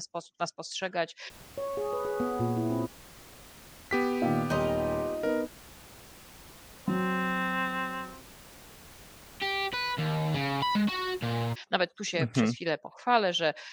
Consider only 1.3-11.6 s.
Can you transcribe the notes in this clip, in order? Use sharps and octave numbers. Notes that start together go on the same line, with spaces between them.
C#5
G#4
B4
G#4
B3
A#2
E4
C4
B3 G4 B6
A#2 D#3
D#1 D#4 F4 D#5
B3 D#4 A#4
F#3 C4
G4
B4
D#2
C#3
B5
G#3
F#4
A#2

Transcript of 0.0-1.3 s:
sposób nas postrzegać.